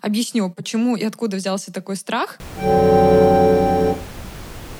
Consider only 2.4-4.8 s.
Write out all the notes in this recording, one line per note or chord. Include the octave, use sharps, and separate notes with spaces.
F2 D3 F#3 G5